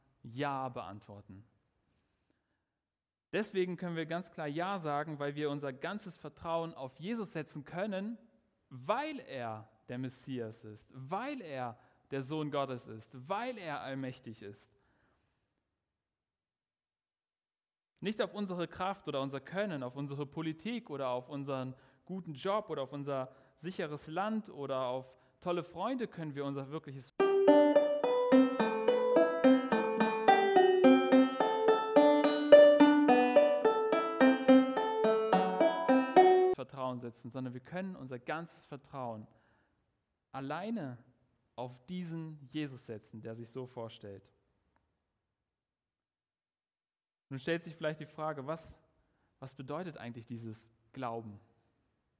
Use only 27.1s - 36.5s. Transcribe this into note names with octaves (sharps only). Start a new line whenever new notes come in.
G4
D4
D5
B4
C4
A3
B4
E4
C4
A3
A3
G4
F#4
C4
C4
A4
A4
D4
D4
D5
D4
B3
D5
A4
E4
C4
C4
A4
A3
F#3
E4
C4
F#4